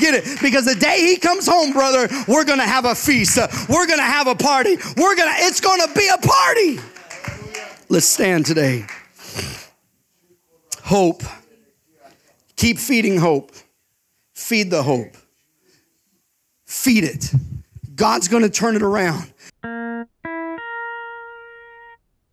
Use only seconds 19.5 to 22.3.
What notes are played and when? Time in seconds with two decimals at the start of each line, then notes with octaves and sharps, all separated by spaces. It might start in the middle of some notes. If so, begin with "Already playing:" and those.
19.64 A#3
20.25 E4
20.58 A#4